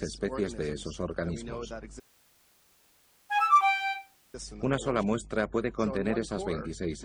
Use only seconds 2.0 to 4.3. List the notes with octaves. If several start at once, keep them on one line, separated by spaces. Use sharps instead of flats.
G#5
E6
D6
G5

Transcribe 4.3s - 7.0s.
Una sola muestra puede contener esas 26